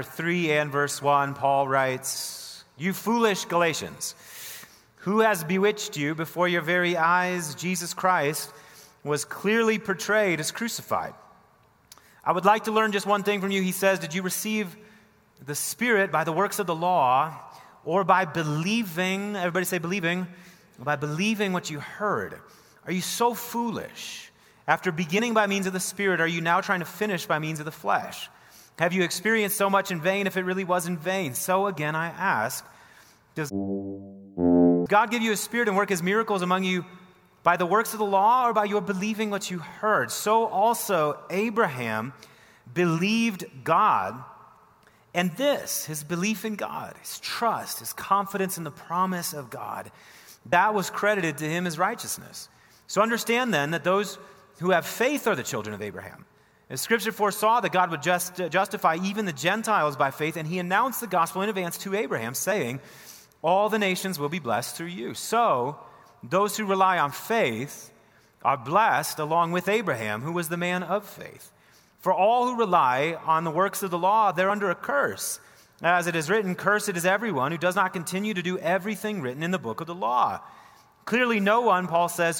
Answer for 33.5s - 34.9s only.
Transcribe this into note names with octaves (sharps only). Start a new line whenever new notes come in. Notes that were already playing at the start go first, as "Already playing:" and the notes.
Already playing: G2
F2